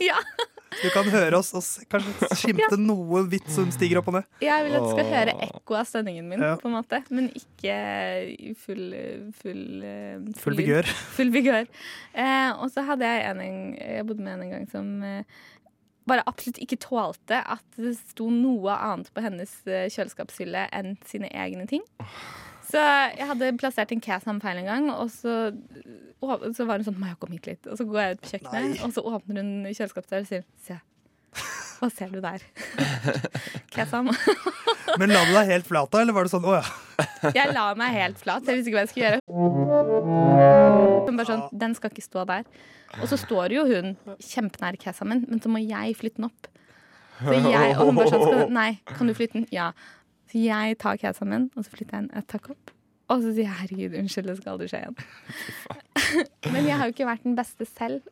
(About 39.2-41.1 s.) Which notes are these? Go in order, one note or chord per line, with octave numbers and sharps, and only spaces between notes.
F3
C#3
D4
A3
E3
C#3
C#4
G#3
G3
A#2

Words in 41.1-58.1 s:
Hun bare sånn, den skal ikke stå der. Og så står jo hun kjempenær Kesamen, men så må jeg flytte den opp. Så jeg, og hun bare sånn, nei, kan du flytte den? Ja. Så jeg tar Kesamen, og så flytter jeg den et takk opp. Og så sier jeg herregud, unnskyld, det skal aldri skje igjen. Men jeg har jo ikke vært den beste selv.